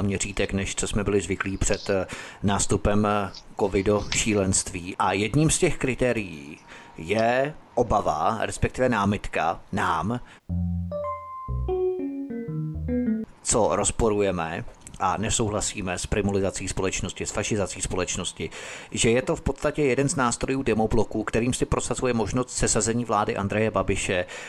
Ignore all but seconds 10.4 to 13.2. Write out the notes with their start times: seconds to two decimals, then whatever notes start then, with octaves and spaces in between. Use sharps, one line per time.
10.49 F2
10.92 D5
11.04 C6
11.49 B1
11.68 F#4
11.99 C#4
12.30 A#3
12.48 D#3
12.75 D#2
12.88 B3
13.06 A3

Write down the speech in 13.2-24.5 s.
co rozporujeme, a nesouhlasíme s primulizací společnosti, s fašizací společnosti, že je to v podstatě jeden z nástrojů demobloku, kterým si prosazuje možnost sesazení vlády Andreje Babiše